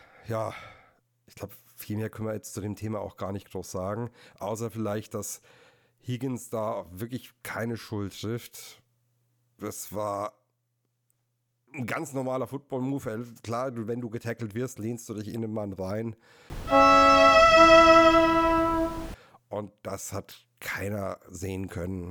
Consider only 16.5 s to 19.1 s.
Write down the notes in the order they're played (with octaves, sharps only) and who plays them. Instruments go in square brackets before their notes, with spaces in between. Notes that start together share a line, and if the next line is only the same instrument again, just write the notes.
[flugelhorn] C#4 [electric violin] E5
[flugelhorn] E4